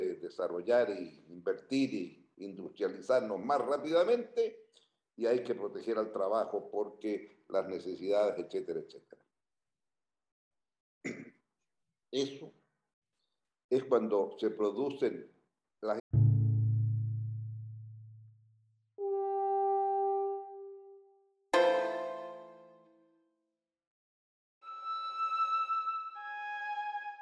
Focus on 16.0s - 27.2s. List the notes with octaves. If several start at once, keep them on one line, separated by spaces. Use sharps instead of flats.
A2 C#3
G4
E3 A3 F4 C5
E6
G#5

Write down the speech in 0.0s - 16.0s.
eh, desarrollar e invertir y industrializarnos más rápidamente y hay que proteger al trabajo porque las necesidades, etcétera, etcétera. Eso es cuando se producen la